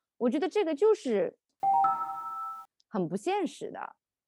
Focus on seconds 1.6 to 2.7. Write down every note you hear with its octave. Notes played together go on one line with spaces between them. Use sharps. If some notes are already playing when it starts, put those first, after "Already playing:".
G5
A#5
E6